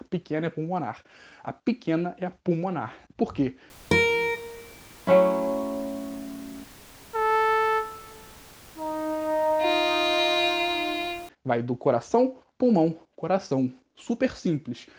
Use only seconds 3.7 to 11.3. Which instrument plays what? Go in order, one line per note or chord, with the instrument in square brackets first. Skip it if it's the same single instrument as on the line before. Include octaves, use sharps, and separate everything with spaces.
[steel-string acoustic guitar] A#4
[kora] F#3 A3 C#4 E4
[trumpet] A4
[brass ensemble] D#4
[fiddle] F4